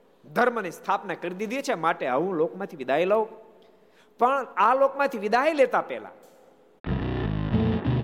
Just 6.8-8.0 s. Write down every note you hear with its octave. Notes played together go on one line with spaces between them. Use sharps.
C2 F2
B1 F#2
G#1
B1 F2 A#2 A3
D2 B2 B3 D4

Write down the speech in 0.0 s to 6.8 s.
ધર્મની સ્થાપના કરી દીધી છે, માટે હું લોકમાંથી વિદાય લઉં. પણ આ લોકમાંથી વિદાય લેતા પહેલા